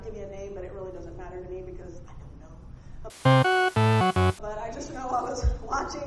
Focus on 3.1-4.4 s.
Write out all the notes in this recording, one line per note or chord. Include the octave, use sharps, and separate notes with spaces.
C3
F#4
A2
F#3
F#2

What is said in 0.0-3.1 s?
give you a name, but it really doesn't matter to me because I don't know.